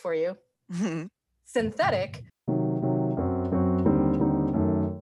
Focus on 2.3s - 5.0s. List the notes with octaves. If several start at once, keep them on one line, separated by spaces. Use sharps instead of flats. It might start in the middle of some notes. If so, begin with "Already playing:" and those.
C3 D#3 F#3
C3 D#3 F#3
F#2 F#3 C4 F#4
F#2 F#3 C4 F#4
D#2 D3 G3 C4 D#4
D#2 D3 G3 C4 D#4
F#2 D#3 A3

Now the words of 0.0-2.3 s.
for you. synthetic